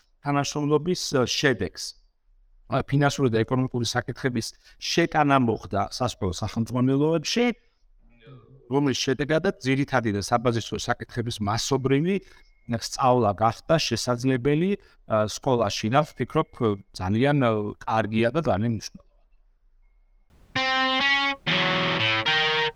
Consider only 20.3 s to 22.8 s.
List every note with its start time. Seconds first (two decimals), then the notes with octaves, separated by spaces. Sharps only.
20.56 C4
21.00 C#4
21.47 E2 F#3
21.99 A2
22.26 A#4 G5